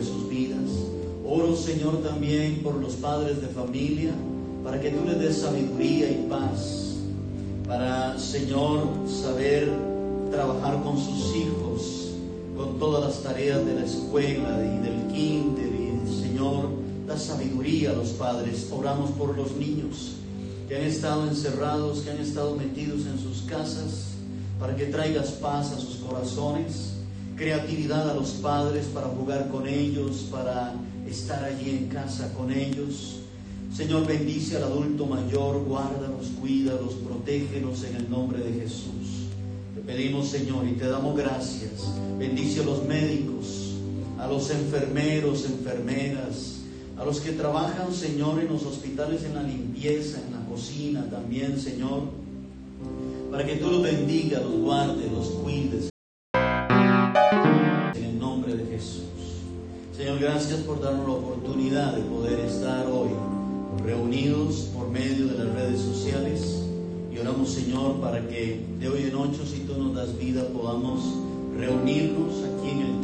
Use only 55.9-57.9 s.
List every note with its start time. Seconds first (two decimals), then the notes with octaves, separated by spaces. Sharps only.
56.34 B1 C5 B5
56.70 B2 G3
57.15 D5 D#5 F#5 G#5
57.32 G#3 F#4
57.44 D3 D#3 F#3 A#3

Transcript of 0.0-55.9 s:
sus vidas. Oro, Señor, también por los padres de familia para que tú les des sabiduría y paz para, Señor, saber trabajar con sus hijos, con todas las tareas de la escuela y del kinder y, Señor, da sabiduría a los padres. Oramos por los niños que han estado encerrados, que han estado metidos en sus casas, para que traigas paz a sus corazones, creatividad a los padres para jugar con ellos, para estar allí en casa con ellos. Señor, bendice al adulto mayor, guárdalos, cuídalos, protégelos en el nombre de Jesús. Te pedimos, Señor, y te damos gracias. Bendice a los médicos, a los enfermeros, enfermeras, a los que trabajan, Señor, en los hospitales, en la limpieza, en la cocina también, Señor. para que tú los bendigas, los guardes, los cuides